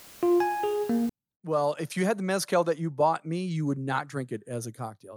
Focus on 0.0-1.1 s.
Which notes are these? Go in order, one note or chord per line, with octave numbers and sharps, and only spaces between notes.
F4
G#5
G#4
A#3